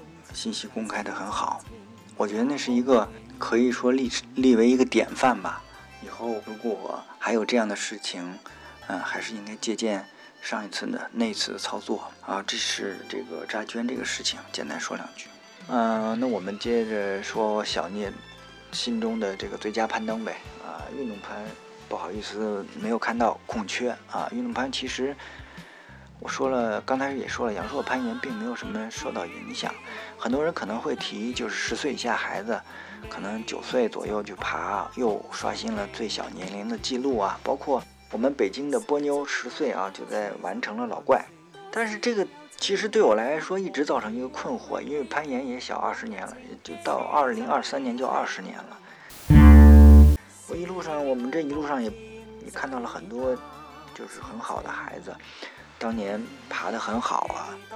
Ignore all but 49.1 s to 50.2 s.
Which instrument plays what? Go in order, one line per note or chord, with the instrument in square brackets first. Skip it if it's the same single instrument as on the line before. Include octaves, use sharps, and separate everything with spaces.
[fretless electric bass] D2 D3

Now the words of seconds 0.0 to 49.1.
信息公开的很好，我觉得那是一个可以说立立为一个典范吧。以后如果还有这样的事情，嗯，还是应该借鉴。上一次的那次的操作啊，这是这个扎捐这个事情，简单说两句。嗯，那我们接着说小聂心中的这个最佳攀登呗。啊，运动攀不好意思没有看到空缺啊。运动攀其实我说了，刚才也说了，阳朔攀岩并没有什么受到影响。很多人可能会提，就是十岁以下孩子，可能九岁左右去爬，又刷新了最小年龄的记录啊。包括我们北京的波妞十岁啊，就在完成了老怪。但是这个其实对我来说一直造成一个困惑，因为攀岩也小二十年了，就到二零二三年就二十年了。